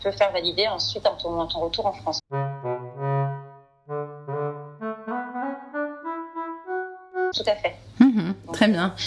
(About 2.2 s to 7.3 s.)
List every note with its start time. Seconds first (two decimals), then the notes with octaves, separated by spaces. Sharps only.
2.32 C#3
2.64 B2
2.94 C#3
3.88 D3
4.28 C#3
4.34 D3
4.81 A3
5.08 A3
5.12 B3
5.34 B3
5.42 C#4
5.74 D4
6.05 E4
6.35 E4
6.67 F#4
7.14 F#4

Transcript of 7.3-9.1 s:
Tout à fait. Mmh, très bien.